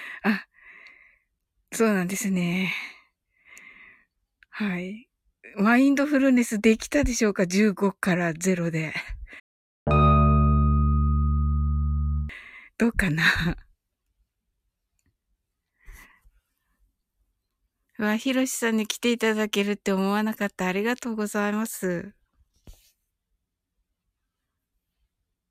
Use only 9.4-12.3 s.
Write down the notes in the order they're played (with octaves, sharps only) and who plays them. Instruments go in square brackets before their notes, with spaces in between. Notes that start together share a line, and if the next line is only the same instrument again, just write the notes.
[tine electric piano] D2 D#6